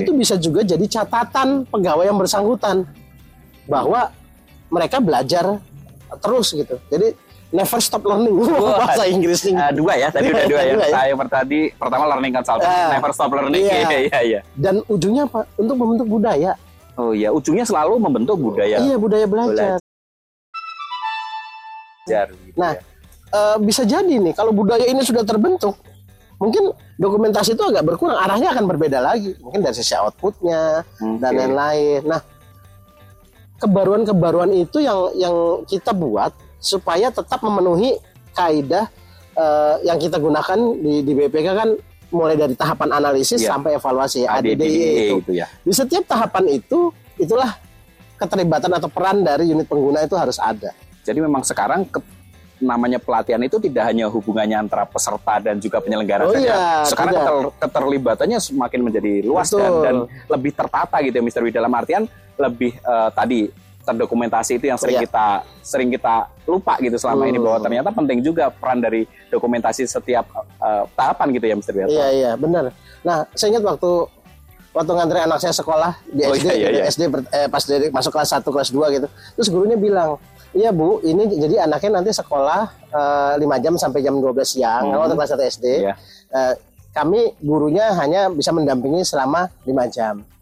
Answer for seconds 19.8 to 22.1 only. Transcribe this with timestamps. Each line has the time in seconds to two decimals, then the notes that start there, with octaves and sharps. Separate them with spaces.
20.54 E6
20.66 E6
20.78 D6
20.90 B5
21.02 A5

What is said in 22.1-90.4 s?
belajar. gitu Nah, ya. eh, bisa jadi nih kalau budaya ini sudah terbentuk, mungkin dokumentasi itu agak berkurang, arahnya akan berbeda lagi, mungkin dari sisi outputnya Oke. dan lain-lain. Nah, kebaruan-kebaruan itu yang yang kita buat supaya tetap memenuhi kaidah eh, yang kita gunakan di di BPK kan mulai dari tahapan analisis Iya. sampai evaluasi ADDIE ADDIE itu. itu ya. Di setiap tahapan itu itulah keterlibatan atau peran dari unit pengguna itu harus ada. Jadi memang sekarang ke- namanya pelatihan itu tidak hanya hubungannya antara peserta dan juga penyelenggara Oh saja. iya, sekarang keter- keterlibatannya semakin menjadi luas dan, Betul. dan lebih tertata gitu ya Mr. Wi dalam artian lebih eh, tadi terdokumentasi itu yang sering Iya. kita sering kita lupa gitu selama ini Hmm. bahwa ternyata penting juga peran dari dokumentasi setiap eh, tahapan gitu ya Mr. Wi. Iya iya benar. Nah saya ingat waktu waktu ngantri anak saya sekolah di Oh, SD, iya, iya, iya. SD ber- eh, pas dari masuk kelas 1 kelas 2 gitu. Terus gurunya bilang, "Iya Bu, ini jadi anaknya nanti sekolah eh, 5 jam sampai jam 12 siang." Hmm. Kalau kelas 1 SD, Iya. eh, kami gurunya hanya bisa mendampingi selama 5 jam.